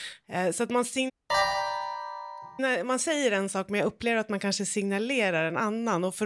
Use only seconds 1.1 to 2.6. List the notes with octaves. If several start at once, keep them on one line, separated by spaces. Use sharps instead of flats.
D5 G5 A#5 B5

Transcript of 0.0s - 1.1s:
Eh, så att man,